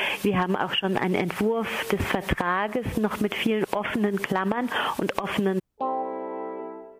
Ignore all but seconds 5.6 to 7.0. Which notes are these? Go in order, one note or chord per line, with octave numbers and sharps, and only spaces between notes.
G3 C4 E4 A4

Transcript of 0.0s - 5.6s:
Wir haben auch schon einen Entwurf des Vertrages noch mit vielen offenen Klammern und offenen